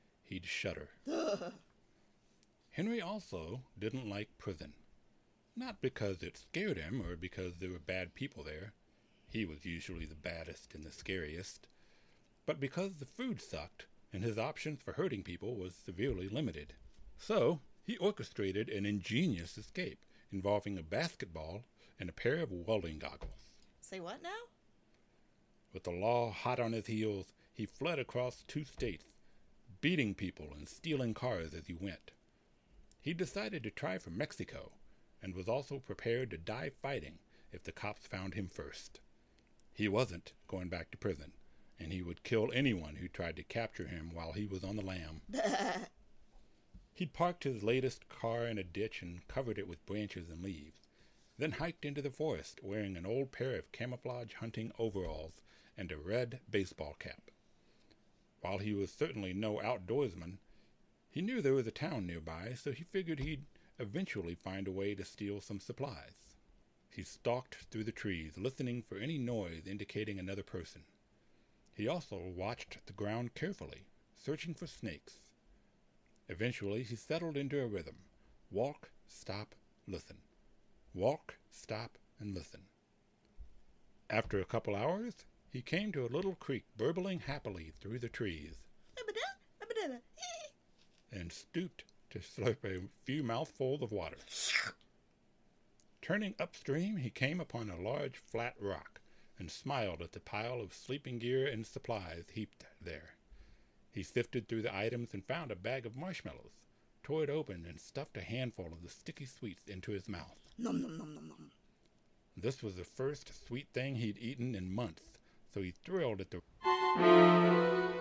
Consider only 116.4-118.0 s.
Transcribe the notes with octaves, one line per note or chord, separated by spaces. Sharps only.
F#4 A5 C6
F3 D#4 A4 E5
F#4 B4